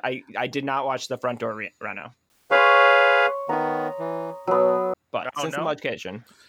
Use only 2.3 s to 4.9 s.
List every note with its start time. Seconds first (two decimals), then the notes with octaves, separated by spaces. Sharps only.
2.51 G#4 B4 C#5 F5 C6
3.49 D#3 B3 A#5 D#6
3.99 E3
4.47 B2 F#3 B3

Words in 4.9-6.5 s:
but Oh, since the? Mud Kitchen,